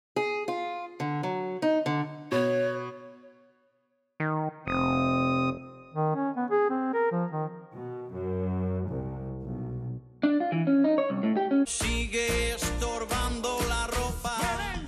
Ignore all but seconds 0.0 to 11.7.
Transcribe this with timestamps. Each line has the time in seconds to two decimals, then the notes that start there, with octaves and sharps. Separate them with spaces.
0.16 G#4
0.48 F4
1.00 D3
1.23 F#3
1.62 D#4
1.86 D3
2.32 B2 C#5
4.20 D#3
4.67 F1 C3 C4 D#6
5.94 D#3
6.15 C#4
6.36 B3
6.51 G#4
6.70 C4
6.93 A#4
7.12 F3
7.31 D#3
7.73 B2
8.12 F#2
8.89 C2
9.43 B1
10.23 D4
10.40 F4
10.52 E3
10.67 C#4
10.84 D#4
10.98 C#5
11.10 C2
11.23 A2
11.37 G4
11.51 C#4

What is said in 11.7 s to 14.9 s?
sigue estorbando la ropa.